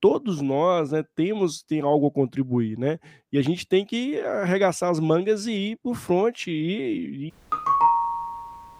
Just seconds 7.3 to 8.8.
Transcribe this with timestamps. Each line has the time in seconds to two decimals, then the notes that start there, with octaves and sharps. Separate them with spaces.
7.52 D#6
7.66 C#6
7.81 A#5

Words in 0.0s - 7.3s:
Todos nós né, temos tem algo a contribuir, né? E a gente tem que arregaçar as mangas e ir para o front, e, e